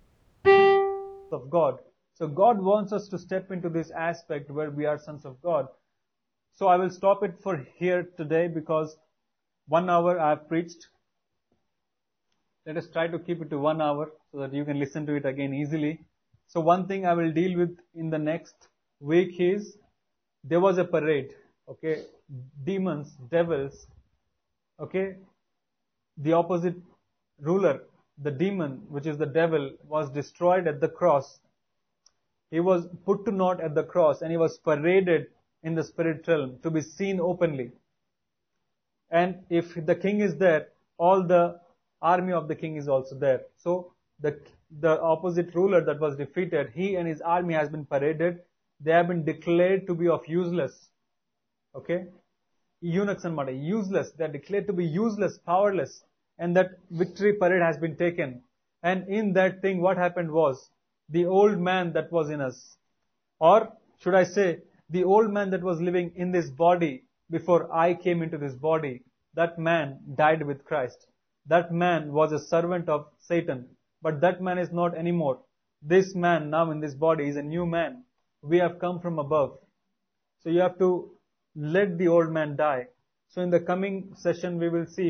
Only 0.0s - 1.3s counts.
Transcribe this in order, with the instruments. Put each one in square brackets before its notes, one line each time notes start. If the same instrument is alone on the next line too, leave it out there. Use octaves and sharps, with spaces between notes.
[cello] G4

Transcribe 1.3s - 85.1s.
of God. So God wants us to step into this aspect where we are sons of God. So I will stop it for here today because one hour I have preached. Let us try to keep it to one hour so that you can listen to it again easily. So one thing I will deal with in the next week is there was a parade. Okay, demons, devils. Okay, the opposite ruler, the demon, which is the devil, was destroyed at the cross. He was put to naught at the cross and he was paraded in the spirit realm to be seen openly. And if the king is there, all the army of the king is also there. So the, the opposite ruler that was defeated, he and his army has been paraded. They have been declared to be of useless. Okay? Eunuchs and Mada, useless. They are declared to be useless, powerless. And that victory parade has been taken. And in that thing, what happened was, the old man that was in us. Or, should I say, the old man that was living in this body before I came into this body, that man died with Christ. That man was a servant of Satan. But that man is not anymore. This man now in this body is a new man. We have come from above. So you have to let the old man die. So in the coming session we will see